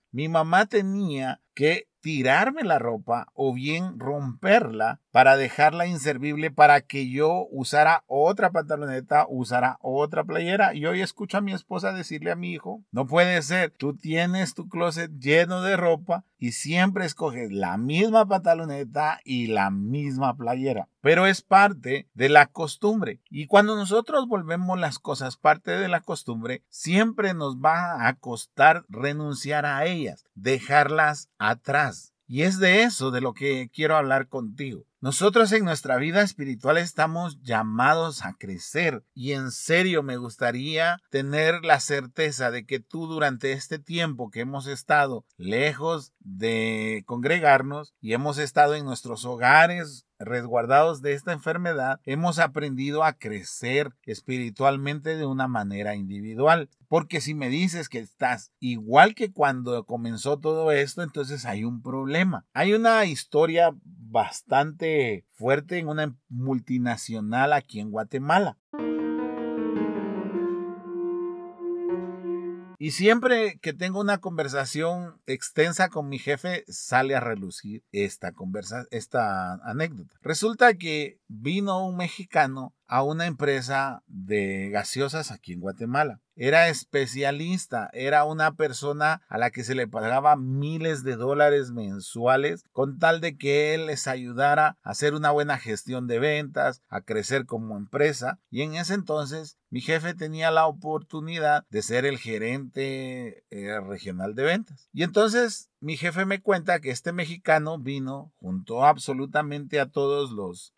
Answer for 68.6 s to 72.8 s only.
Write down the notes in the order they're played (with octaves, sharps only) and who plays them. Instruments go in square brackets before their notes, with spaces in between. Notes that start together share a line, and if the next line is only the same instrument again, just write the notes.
[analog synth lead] D4
[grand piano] A#3 [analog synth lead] D#4
[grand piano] A#3
B3
A#3
A3
G#3
G3
F#3
[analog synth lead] F4
[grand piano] F#3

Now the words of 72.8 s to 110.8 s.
Y siempre que tengo una conversación extensa con mi jefe, sale a relucir esta, conversa esta anécdota. Resulta que vino un mexicano a una empresa de gaseosas aquí en Guatemala. Era especialista, era una persona a la que se le pagaba miles de dólares mensuales con tal de que él les ayudara a hacer una buena gestión de ventas, a crecer como empresa. Y en ese entonces mi jefe tenía la oportunidad de ser el gerente eh, regional de ventas. Y entonces mi jefe me cuenta que este mexicano vino, juntó absolutamente a todos los,